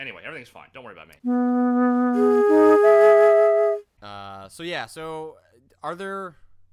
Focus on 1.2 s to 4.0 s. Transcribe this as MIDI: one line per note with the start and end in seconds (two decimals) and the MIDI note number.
1.24 2.40 59
2.15 3.72 68
2.48 2.75 63
2.83 3.73 76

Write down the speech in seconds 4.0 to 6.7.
Uh, so yeah, so are there